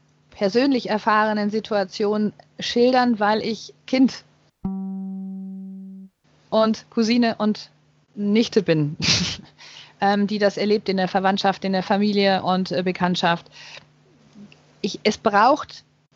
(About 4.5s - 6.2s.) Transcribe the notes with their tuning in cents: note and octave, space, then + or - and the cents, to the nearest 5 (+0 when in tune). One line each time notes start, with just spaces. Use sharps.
G3 -40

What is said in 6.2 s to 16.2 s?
und Cousine und Nichte bin, ähm, die das erlebt in der Verwandtschaft, in der Familie und äh, Bekanntschaft. Ich, es braucht